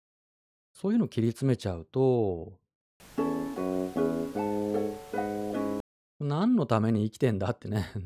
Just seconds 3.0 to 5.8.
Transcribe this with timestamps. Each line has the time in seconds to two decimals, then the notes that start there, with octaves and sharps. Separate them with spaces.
3.17 E2 C#4 E4 A4
3.56 F#2 F#4 B4 F#5
3.95 E2 C#4 G#4 B4
4.35 G#2 B4 F#5 A5
4.74 A4 C#5 F#5
5.13 G#2 B4 D#5 F#5
5.53 C#4 E4 B4 D#5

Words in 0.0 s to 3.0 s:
そういうの切り詰めちゃうと、